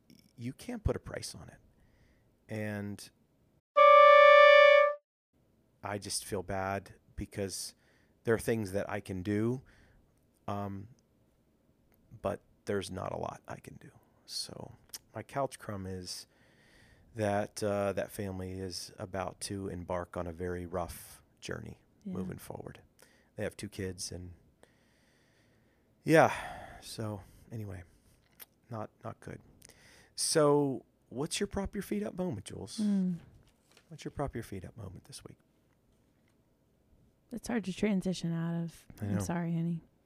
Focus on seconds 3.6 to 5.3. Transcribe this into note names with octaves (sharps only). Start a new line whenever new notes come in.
C#5 D5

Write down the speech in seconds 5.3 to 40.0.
I just feel bad because there are things that I can do, um, but there's not a lot I can do. So my couch crumb is that uh, that family is about to embark on a very rough journey Yeah. moving forward. They have two kids, and yeah. So anyway, not not good. So what's your prop your feet up moment, Jules? Mm. What's your prop your feet up moment this week? It's hard to transition out of. I'm sorry, honey.